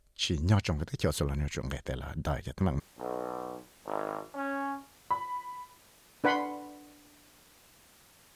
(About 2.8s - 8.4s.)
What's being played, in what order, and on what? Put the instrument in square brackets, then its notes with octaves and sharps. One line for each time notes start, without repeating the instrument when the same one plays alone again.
[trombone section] B1
G#1
C#4
[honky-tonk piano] B5
[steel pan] D4 B4 F#5 B5 C6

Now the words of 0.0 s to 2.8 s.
chỉ nhau trong cái chỗ số là nhau trong cái thế là đợi cho tấm